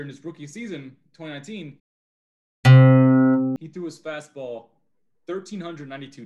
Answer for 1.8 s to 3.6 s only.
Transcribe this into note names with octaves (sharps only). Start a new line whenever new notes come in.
C3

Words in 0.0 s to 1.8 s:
in his rookie season, 2019,